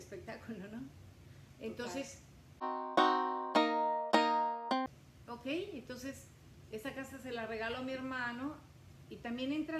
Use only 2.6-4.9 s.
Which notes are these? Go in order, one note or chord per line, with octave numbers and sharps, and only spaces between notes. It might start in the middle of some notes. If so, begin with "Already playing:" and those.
Already playing: C4 D#4 F#4
C4 D#4 F#4
A#3 D#4 A#4 D#5
A#3 D#4 A#4 D#5
C4